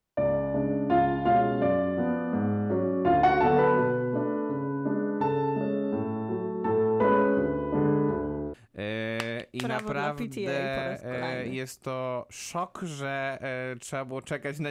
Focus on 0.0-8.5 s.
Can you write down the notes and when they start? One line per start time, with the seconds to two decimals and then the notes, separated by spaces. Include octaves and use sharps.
0.17 C#2 D5
0.54 C#3 G#3 D4
0.90 C#2 F4 F5
1.25 B2 G#3 C#4 F4 F5
1.61 F#2 D5
1.97 F3 B3
2.33 G#2
2.70 F#3 C#4
3.05 D2 F4 F5
3.23 F#4 F#5
3.40 D3 F#3 B3 D4 A4 A5
3.58 B4 B5
3.78 B2
4.13 A3 D4
4.49 C#3
4.85 G#3 D4
5.20 C#3 A4 A5
5.56 G#3 C#4
5.92 A2
6.29 F#3 A3
6.64 A2 A4 A5
7.00 G#3 C#4 B4 B5
7.36 D2
7.72 D3 G#3 D4
8.09 D2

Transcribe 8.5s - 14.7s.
E, I Brawo dla naprawdę e, jest to szok, że e, trzeba było czekać na